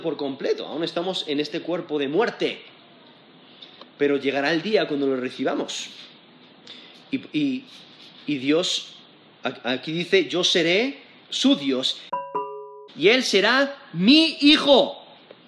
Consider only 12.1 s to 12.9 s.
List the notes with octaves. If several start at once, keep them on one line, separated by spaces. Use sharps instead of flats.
C#5 B5
G#4 B5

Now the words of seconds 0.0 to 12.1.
por completo, aún estamos en este cuerpo de muerte. Pero llegará el día cuando lo recibamos. Y, y, Dios, aquí dice, yo seré su Dios